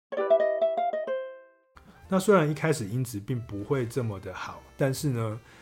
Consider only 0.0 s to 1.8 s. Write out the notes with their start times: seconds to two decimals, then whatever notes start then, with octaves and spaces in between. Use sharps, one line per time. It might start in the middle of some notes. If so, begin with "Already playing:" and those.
0.12 C#5
0.17 E4 G4 B4 D5
0.30 E5
0.40 D#5
0.61 E5
0.77 F5
0.93 D#5
1.07 C5